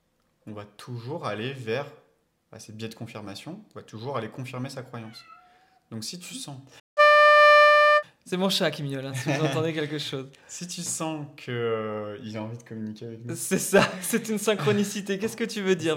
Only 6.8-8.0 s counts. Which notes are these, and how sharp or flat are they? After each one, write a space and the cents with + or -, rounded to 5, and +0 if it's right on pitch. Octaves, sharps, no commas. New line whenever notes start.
D5 +25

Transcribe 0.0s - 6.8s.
on va toujours aller vers bah, cette biais de confirmation, on va toujours aller confirmer sa croyance. Donc si tu sens...